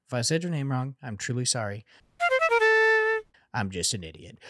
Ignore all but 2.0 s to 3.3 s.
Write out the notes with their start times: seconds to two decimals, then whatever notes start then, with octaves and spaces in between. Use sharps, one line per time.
2.20 F5
2.30 C5
2.40 E5
2.50 A#4
2.60 A4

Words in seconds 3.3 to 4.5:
I'm just an idiot.